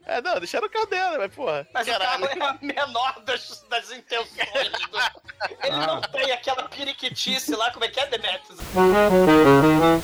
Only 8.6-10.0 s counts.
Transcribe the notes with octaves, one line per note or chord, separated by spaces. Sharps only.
F#3
G#3
F#3
D#3
C#3
D#3
E3